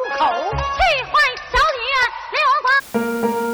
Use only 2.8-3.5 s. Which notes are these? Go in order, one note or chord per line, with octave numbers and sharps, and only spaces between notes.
A#3 A#4
A#3 A#4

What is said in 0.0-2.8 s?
口，气坏小女刘芳